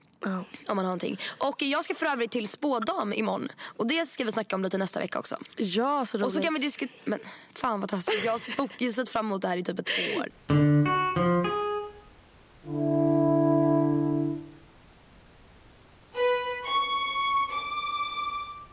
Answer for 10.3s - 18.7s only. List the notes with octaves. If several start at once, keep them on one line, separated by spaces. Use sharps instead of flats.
D3
F#4
F3
G#4
D3 E4
B4
C#6
D6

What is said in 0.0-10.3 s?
Ja. Om man har någonting. Och jag ska för övrigt till spådam imorgon. Och det ska vi snacka om lite nästa vecka också. Ja, så roligt. Och så kan vi diskutera, men fan vad taskigt. Jag har sett fram emot det här i typ ett år.